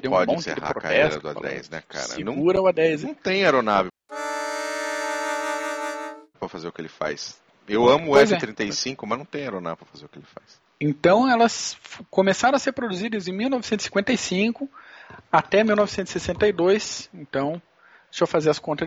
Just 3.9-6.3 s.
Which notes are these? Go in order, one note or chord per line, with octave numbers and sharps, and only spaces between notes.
D4 D#4 A4